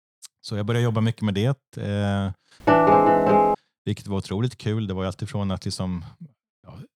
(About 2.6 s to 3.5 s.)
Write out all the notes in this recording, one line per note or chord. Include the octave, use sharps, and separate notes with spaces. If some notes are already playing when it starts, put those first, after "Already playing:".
E3 D4
G#3 C4
E3
G#3 C4